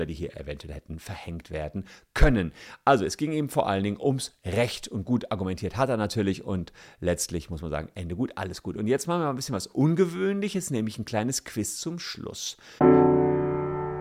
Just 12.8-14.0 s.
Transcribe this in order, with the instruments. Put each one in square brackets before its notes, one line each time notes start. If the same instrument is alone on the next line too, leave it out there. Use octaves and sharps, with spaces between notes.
[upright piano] F2 D3 F#3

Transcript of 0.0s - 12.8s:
die hier eventuell hätten verhängt werden können. Also es ging eben vor allen Dingen ums Recht und gut argumentiert hat er natürlich und letztlich muss man sagen, Ende gut, alles gut. Und jetzt machen wir mal ein bisschen was Ungewöhnliches, nämlich ein kleines Quiz zum Schluss.